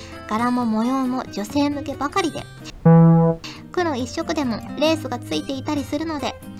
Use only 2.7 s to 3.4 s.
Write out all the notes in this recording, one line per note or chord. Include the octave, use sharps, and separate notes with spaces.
E3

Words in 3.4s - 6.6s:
黒一色でもレースがついていたりするので